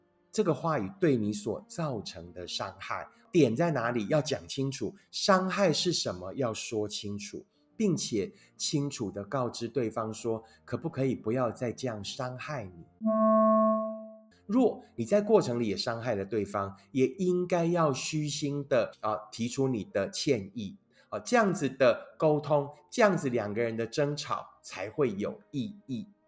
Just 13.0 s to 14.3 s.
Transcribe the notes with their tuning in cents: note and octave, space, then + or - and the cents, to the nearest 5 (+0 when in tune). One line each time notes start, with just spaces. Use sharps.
A3 -10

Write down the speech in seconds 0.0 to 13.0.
这个话语对你所造成的伤害点在哪里，要讲清楚，伤害是什么，要说清楚，并且清楚的告知对方说，可不可以不要再这样伤害你。